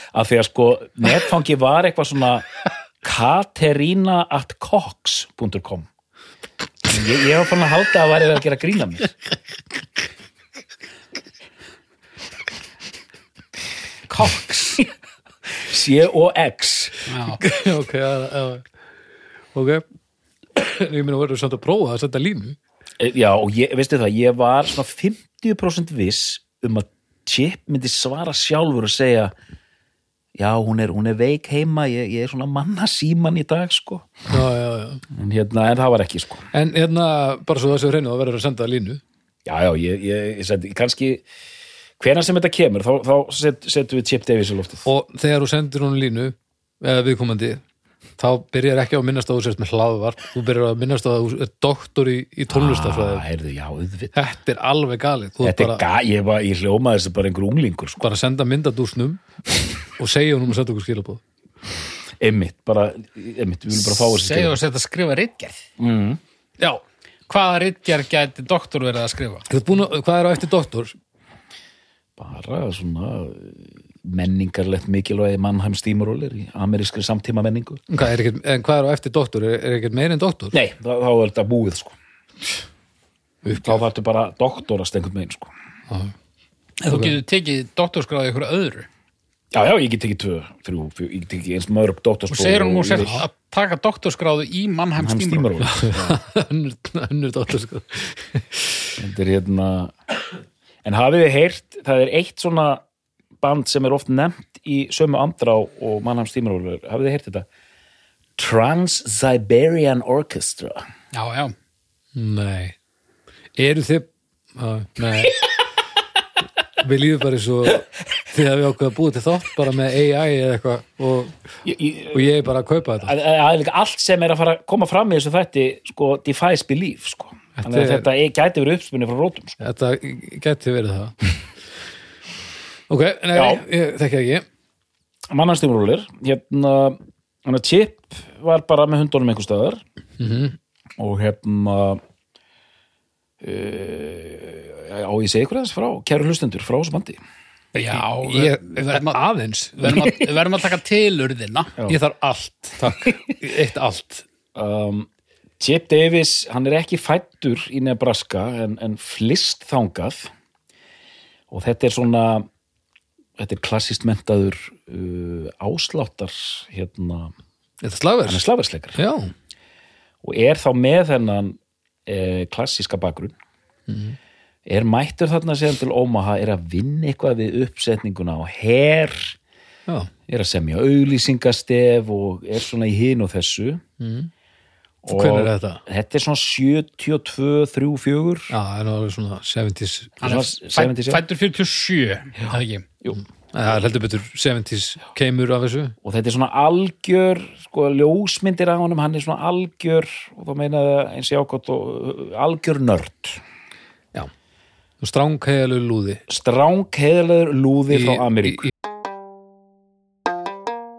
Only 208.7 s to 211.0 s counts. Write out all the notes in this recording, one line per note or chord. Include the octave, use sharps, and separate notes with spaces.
G#3
G3
F3
G3
A#3